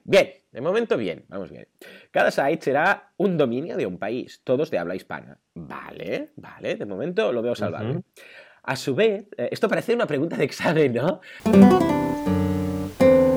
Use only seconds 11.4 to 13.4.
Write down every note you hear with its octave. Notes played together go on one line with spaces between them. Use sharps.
A3
E2 C3 E3 G3
B3
F#4
E4
D4
F#2 D3
E2 D3 C4